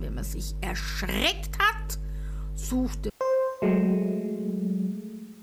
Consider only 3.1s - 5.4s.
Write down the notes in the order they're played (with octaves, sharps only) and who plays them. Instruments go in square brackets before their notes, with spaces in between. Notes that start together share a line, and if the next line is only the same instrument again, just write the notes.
[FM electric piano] C5
F#3 G#3 A3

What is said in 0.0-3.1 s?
wenn man sich erschreckt hat, suchte